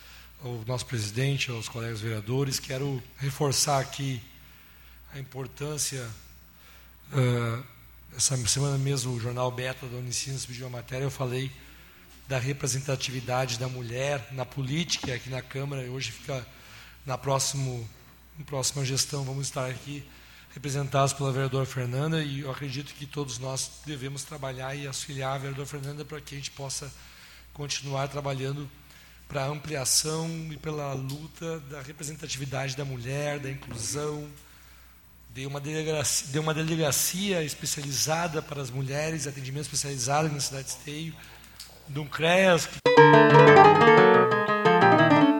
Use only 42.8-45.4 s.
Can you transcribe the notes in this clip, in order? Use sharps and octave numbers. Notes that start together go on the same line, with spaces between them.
B4
D3 A#4
A3
D3 A#4
B4
G2 A4
G4
D#3 G#4
G#4
A#3
A4
F#3
B2
G#3
G#3
F3 A4
A#2 G4
D#4
D#3 E4
D4
A3
C#4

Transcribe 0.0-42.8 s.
o nosso presidente, aos colegas vereadores. Quero reforçar aqui a importância. ah, essa semana mesmo, o jornal Beta da Unicinos pediu uma matéria, eu falei da representatividade da mulher na política aqui na Câmara. Hoje fica na, próximo, na próxima gestão, vamos estar aqui representados pela vereadora Fernanda e eu acredito que todos nós devemos trabalhar e auxiliar a vereadora Fernanda para que a gente possa continuar trabalhando para a ampliação e pela luta da representatividade da mulher, da inclusão. Dei uma delegacia, uma delegacia especializada para as mulheres, atendimento especializado na cidade de Esteio. de um CREAS que